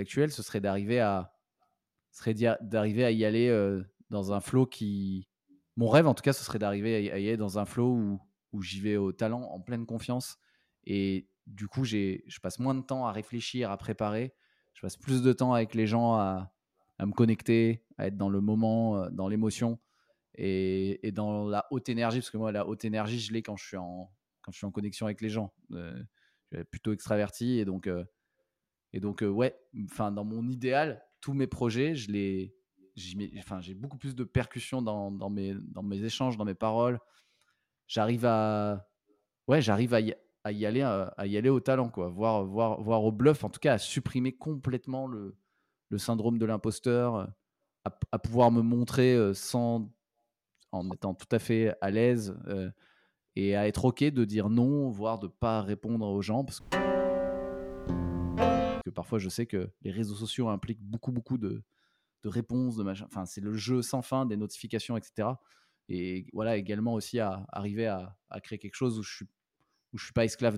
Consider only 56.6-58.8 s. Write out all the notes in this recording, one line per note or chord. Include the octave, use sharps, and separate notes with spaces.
C3 F#3 G3 D5
E1 F2
A3 A#3 C4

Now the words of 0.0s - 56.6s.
actuels ce serait d'arriver à d'arriver à y aller euh, dans un flow qui mon rêve en tout cas ce serait d'arriver à y aller dans un flow où, où j'y vais au talent en pleine confiance et du coup, je passe moins de temps à réfléchir, à préparer. Je passe plus de temps avec les gens à, me connecter, à être dans le moment, euh, dans l'émotion et, dans la haute énergie. Parce que moi, la haute énergie, je l'ai quand je suis en, quand je suis en connexion avec les gens. Euh, je suis plutôt extraverti et donc, euh, et donc ouais, enfin, dans mon idéal, tous mes projets, je les, enfin, j'ai beaucoup plus de percussion dans, dans, mes, dans mes échanges, dans mes paroles. J'arrive à, ouais, j'arrive à, à y aller, à, y aller au talent, quoi. Voir, voir, voir au bluff, en tout cas, à supprimer complètement le, syndrome de l'imposteur, à, pouvoir me montrer euh, sans, en étant tout à fait à l'aise euh, et à être ok de dire non, voire de pas répondre aux gens, parce